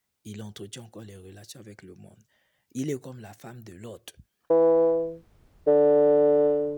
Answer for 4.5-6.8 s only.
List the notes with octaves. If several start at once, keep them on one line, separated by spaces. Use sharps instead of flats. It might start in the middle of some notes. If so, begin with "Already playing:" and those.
Already playing: E3
D3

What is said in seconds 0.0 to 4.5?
il entretient encore les relations avec le monde. Il est comme la femme de l'autre.